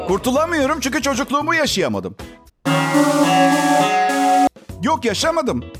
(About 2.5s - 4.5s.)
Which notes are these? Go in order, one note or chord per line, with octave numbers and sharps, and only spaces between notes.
D#3 F3 C#4
D4
E3 F#3 C#4
D4
F#3 G#3
C#4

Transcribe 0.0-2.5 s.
Kurtulamıyorum çünkü çocukluğumu yaşayamadım.